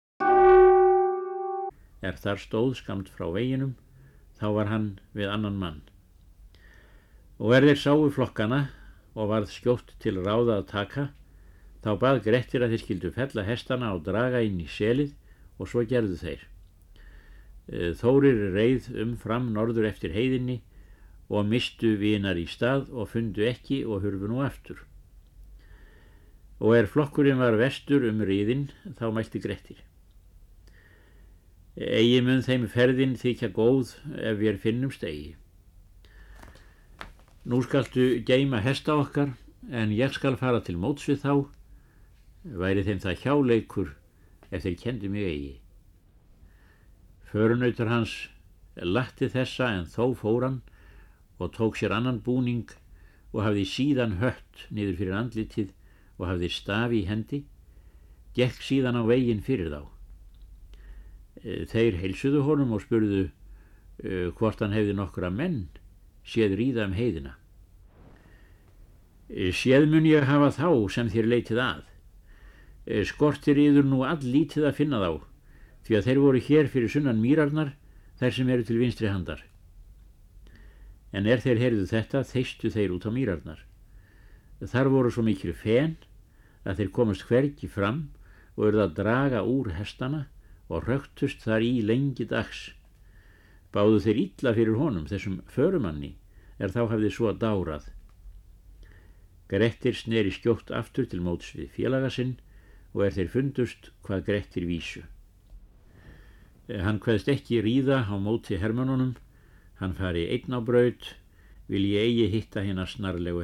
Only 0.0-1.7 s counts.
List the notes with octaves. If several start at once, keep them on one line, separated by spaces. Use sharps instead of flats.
F#4 G4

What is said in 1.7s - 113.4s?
er þar stóð skamt frá veginum, þá var hann við annan mann. Og er þeir sáu flokkana og varð skjótt til ráða að taka, þá bað Grettir að þeir skildu fella hestana og draga inn í selið og svo gerðu þeir. E, Þórir reið umfram norður eftir heiðinni og mistu vinar í stað og fundu ekki og hurfu nú aftur. Og er flokkurinn var vestur um riðin þá mælti Grettir. Egi mun þeim ferðin þykja góð ef við finnum stegi. Nú skaltu geima hesta okkar en ég skal fara til móts við þá, væri þeim það hjáleikur ef þeir kendi mig eigi. Förunautur hans latti þessa en þó fóran og tók sér annan búning og hafði síðan hött niður fyrir andlitið og hafði stafi í hendi, gekk síðan á veginn fyrir þá. E, þeir heilsuðu honum og spurðu uh, hvort hann hefði nokkra menn séð ríða um heiðina. Séð mun ég hafa þá sem þér leitið að. Skortir yður nú all lítið að finna þá, því að þeir voru hér fyrir sunnan mýrarnar þær sem eru til vinstri handar. En er þeir heyrðu þetta, þeistu þeir út á mýrarnar. Þar voru svo mikil fen að þeir komast hverki fram og eruð að draga úr hestana og rögtust þar í lengi dags. Báðu þeir illa fyrir honum, þessum förumanni, er þá hafði svo að dárað. Grettir sneri skjótt aftur til móts við félagasinn og er þeir fundust hvað Grettir vísu. Hann hvaðst ekki ríða á móti hermönunum, hann fari einn á braut, vil ég eigi hitta hérna snarlegu